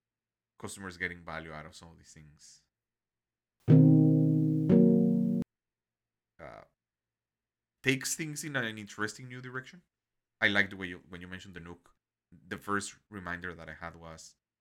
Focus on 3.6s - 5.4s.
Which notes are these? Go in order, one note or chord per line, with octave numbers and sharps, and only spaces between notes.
B2 D#3 C4
F#3 A#3